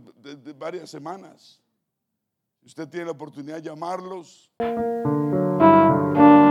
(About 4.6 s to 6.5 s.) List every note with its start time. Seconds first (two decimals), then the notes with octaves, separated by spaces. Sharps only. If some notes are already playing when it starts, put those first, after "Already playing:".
Already playing: A#3
4.77 A#3
5.05 D3
5.32 F#3
5.60 G2 E4
5.89 D3
6.16 A#3 D4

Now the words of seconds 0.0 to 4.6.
desde varias semanas. Si usted tiene la oportunidad de llamarlos,